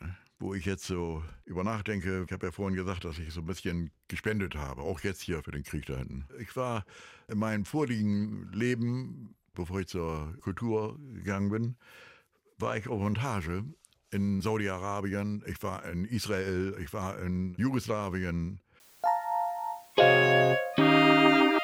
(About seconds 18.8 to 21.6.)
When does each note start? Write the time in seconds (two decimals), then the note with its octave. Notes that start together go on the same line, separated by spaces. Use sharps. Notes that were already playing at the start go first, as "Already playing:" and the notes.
19.04 F5 A5 A#5
19.98 C3 F#4 G#4 C5 C#5 D#5 F5
20.78 D#3 C#4 D#4 G4 D#5 F5